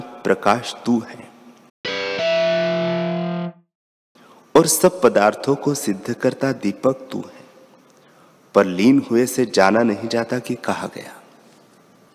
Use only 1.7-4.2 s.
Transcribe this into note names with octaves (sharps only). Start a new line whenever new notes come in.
B4 D5
F3 E5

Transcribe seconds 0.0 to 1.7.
प्रकाश तू है